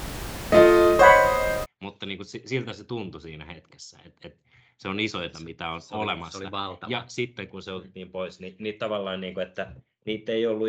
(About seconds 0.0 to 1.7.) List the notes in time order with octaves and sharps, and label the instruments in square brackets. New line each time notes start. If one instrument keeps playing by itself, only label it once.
[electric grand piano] A3 F4 [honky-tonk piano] D#5
[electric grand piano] C5 [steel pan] C#5 F#5 B5